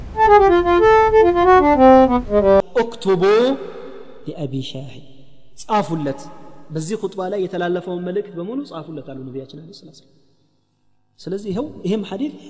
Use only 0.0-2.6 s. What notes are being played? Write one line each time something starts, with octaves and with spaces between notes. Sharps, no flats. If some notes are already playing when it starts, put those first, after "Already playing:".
A4
G#4
G4
F4
F4
A4
A4
F4
F4
F#4
D4
C4
B3
G#3
G3